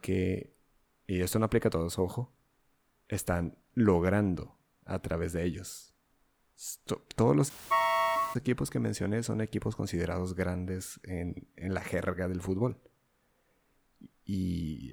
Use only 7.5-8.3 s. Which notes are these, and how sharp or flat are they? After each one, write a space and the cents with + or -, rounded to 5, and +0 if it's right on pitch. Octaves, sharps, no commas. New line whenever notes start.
E5 +0 A#5 +0 C#6 +0